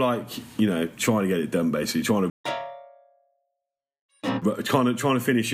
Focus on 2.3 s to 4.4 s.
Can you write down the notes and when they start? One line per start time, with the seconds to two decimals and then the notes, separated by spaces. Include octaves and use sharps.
2.45 C#5 D5 E5 F5 A#5
4.24 A#2 G3 A#3 C4 C#4 D#4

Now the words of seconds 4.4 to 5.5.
to kind of trying to finish